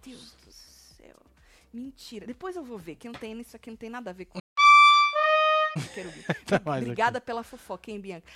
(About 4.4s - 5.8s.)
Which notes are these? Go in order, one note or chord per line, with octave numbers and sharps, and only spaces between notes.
D6
D#5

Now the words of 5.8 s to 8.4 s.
o Querubim. Tá mais Obrigada pela fofoca, hein, Bianca?